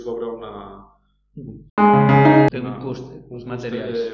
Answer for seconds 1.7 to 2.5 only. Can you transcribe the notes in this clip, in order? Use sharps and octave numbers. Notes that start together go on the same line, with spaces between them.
G#3
C#3
C#3
D#4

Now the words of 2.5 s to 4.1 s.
una- coste materiais.